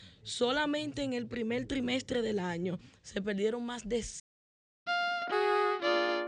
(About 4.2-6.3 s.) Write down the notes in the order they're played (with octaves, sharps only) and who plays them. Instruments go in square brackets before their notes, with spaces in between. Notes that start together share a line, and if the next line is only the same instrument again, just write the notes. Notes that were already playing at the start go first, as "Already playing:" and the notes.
[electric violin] F5
[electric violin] F#4 [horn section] G#4
[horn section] A#3 D4 G#4 [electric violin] F4 D5